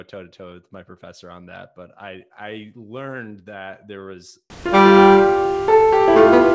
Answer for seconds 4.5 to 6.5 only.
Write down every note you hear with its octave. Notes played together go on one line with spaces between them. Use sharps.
F4
G3 G4
F4
G4
A4
G4
E4
A3 F4
B3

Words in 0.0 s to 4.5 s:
toe to toe with my professor on that, but I I learned that there was